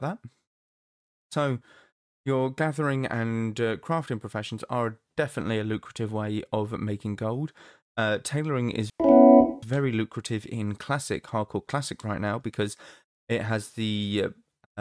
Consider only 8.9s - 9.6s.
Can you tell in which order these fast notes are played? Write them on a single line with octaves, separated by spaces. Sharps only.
E4 C#4 B3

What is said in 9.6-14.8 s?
very lucrative in classic, hardcore classic right now because it has the uh,